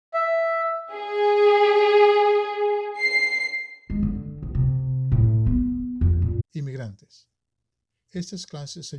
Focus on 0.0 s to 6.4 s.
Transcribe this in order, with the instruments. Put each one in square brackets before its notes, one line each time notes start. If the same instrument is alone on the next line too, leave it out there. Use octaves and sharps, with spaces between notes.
[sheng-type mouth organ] E5
[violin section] G#4
C7
[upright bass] G#3
D3
A#1
C3
A2
B3
F2
A#2